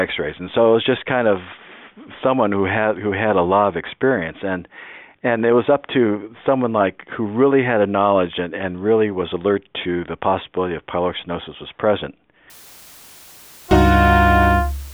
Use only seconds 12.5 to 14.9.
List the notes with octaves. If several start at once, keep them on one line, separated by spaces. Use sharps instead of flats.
C#2 G2 D#4 F4 F#4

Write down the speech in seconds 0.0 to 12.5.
X-rays, and so it was just kind of someone who had who had a lot of experience, and and it was up to someone like who really had a knowledge and and really was alert to the possibility of pyloric stenosis was present.